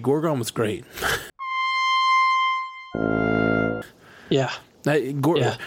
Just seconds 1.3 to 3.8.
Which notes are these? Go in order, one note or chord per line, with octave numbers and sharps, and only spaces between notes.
C6
A1 F5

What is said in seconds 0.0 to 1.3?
Gorgon was great.